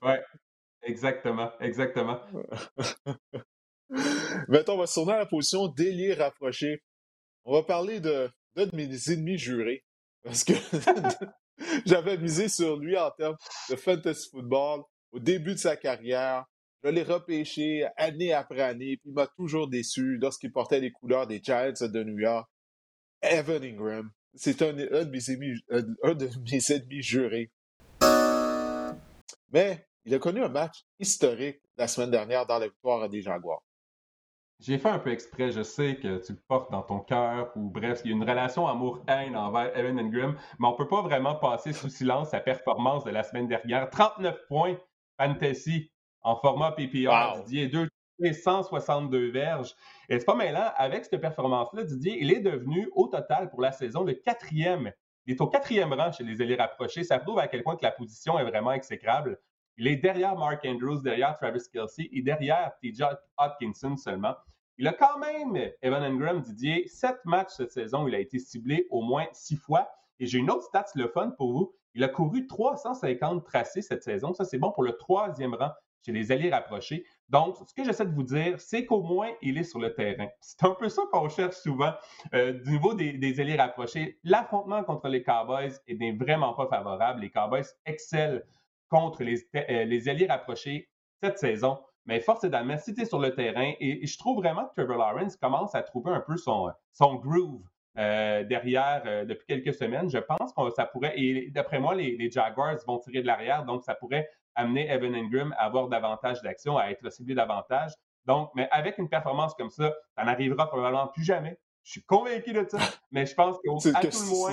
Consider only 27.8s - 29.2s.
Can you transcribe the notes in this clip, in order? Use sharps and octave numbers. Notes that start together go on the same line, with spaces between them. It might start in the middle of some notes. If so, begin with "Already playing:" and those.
B3 D4 D#4 F#4 A4 C#5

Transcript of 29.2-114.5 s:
Mais il a connu un match historique la semaine dernière dans la victoire des Jaguars. J'ai fait un peu exprès, je sais que tu le portes dans ton cœur, ou bref, il y a une relation amour-haine envers Evan Ingram, mais on ne peut pas vraiment passer sous silence sa performance de la semaine dernière. 39 points fantasy en format PPR, Didier, 2 162 verges. Et c'est pas mêlant, avec cette performance-là, Didier, il est devenu au total pour la saison le quatrième il est au quatrième rang chez les élus rapprochés. Ça prouve à quel point que la position est vraiment exécrable. Il est derrière Mark Andrews, derrière Travis Kelsey et derrière TJ Hopkinson seulement. Il a quand même, Evan Ingram, Didier, sept matchs cette saison. Il a été ciblé au moins six fois. Et j'ai une autre stat, le fun pour vous. Il a couru 350 tracés cette saison. Ça, c'est bon pour le troisième rang chez les alliés rapprochés. Donc, ce que j'essaie de vous dire, c'est qu'au moins, il est sur le terrain. C'est un peu ça qu'on cherche souvent euh, du niveau des, des alliés rapprochés. L'affrontement contre les Cowboys n'est vraiment pas favorable. Les Cowboys excellent contre les, euh, les alliés rapprochés cette saison. Mais force est d'admettre, tu sur le terrain, et, je trouve vraiment que Trevor Lawrence commence à trouver un peu son, groove euh, derrière depuis quelques semaines. Je pense que ça pourrait, et d'après moi, les, Jaguars vont tirer de l'arrière, donc ça pourrait amener Evan Ingram à avoir davantage d'action, à être ciblé davantage. Donc, mais avec une performance comme ça, ça n'arrivera probablement plus jamais. Je suis convaincu de ça, mais je pense qu'à tout le moins.